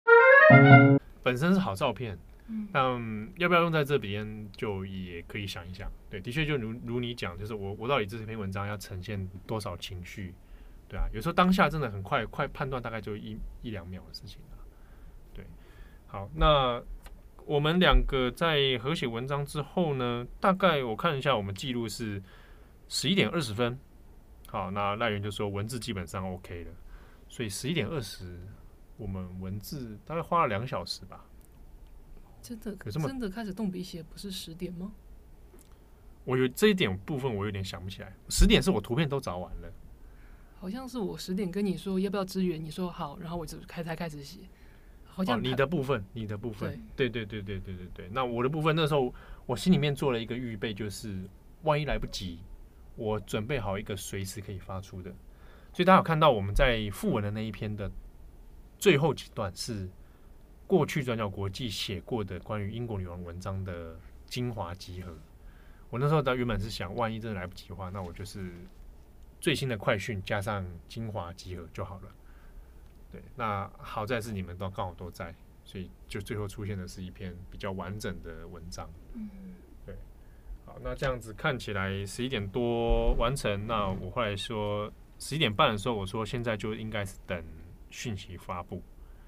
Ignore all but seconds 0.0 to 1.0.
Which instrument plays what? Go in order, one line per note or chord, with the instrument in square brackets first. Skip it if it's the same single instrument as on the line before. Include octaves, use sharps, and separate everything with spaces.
[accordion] A#4
C5
C#5
D#5
[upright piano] C#3 [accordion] F5
[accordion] F#5
[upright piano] C#3 [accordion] F5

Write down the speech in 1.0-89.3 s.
本身是好照片，嗯，但要不要用在这边，就也可以想一想。对，的确就如如你讲，就是我我到底这篇文章要呈现多少情绪？对啊，有时候当下真的很快快判断，大概就一一两秒的事情了。对，好，那。我们两个在合写文章之后呢，大概我看一下，我们记录是十一点二十分。好，那赖源就说文字基本上 OK 了，所以十一点二十，我们文字大概花了两个小时吧。真的，真的开始动笔写不是十点吗？我有这一点部分我有点想不起来，十点是我图片都找完了，好像是我十点跟你说要不要支援，你说好，然后我就开才开始写。哦，你的部分，你的部分，对对对对对对对。那我的部分，那时候我心里面做了一个预备，就是万一来不及，我准备好一个随时可以发出的。所以大家有看到我们在附文的那一篇的最后几段，是过去转角国际写过的关于英国女王文章的精华集合。我那时候原本是想，万一真的来不及的话，那我就是最新的快讯加上精华集合就好了。对，那好在是你们都刚好都在，所以就最后出现的是一篇比较完整的文章。嗯，对。好，那这样子看起来十一点多完成。那我后来说十一点半的时候，我说现在就应该是等讯息发布。